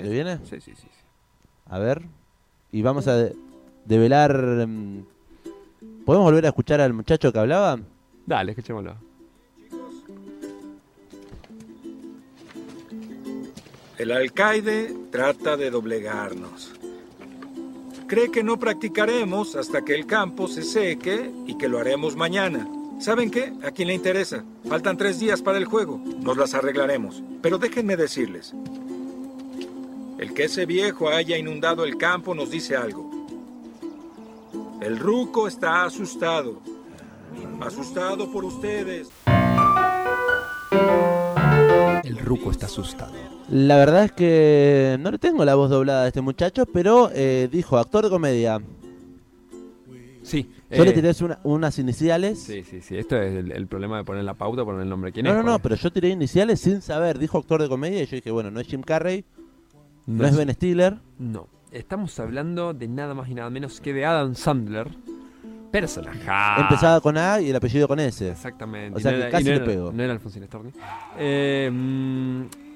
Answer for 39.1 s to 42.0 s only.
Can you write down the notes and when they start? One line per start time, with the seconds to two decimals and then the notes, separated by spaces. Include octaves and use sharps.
39.27 B1
39.58 D6
39.76 F#4
40.05 B4
40.28 F#6
40.72 G3
40.88 F3
41.36 D2
41.52 A4
41.69 F3
41.87 F4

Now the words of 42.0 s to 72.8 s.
El ruco está asustado. La verdad es que no le tengo la voz doblada a este muchacho, pero eh, dijo actor de comedia. Sí. Yo le eh, tiré una- unas iniciales. Sí, sí, sí. Esto es el, el problema de poner la pauta, poner el nombre. ¿Quién No, es? no, no, Porque pero yo tiré iniciales sin saber. Dijo actor de comedia y yo dije, bueno, no es Jim Carrey, no, es Ben Stiller. No. Estamos hablando de nada más y nada menos que de Adam Sandler. Personaje. Empezaba con A y el apellido con S. Exactamente. O sea Y que era- casi no le era- pego. No era Alfonsín Storni. Eh, mm,